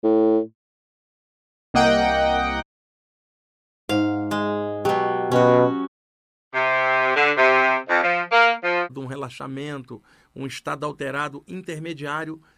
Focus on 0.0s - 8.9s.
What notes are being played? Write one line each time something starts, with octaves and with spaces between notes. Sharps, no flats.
A2
C2 A#3 D#5 F#5 G5
G#2 F5
G#3
B2 F#3 G4
B2 C#4 F#4
C3
D3
C3
F2
F3
A#3
F3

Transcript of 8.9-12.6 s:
de um relaxamento, um estado alterado intermediário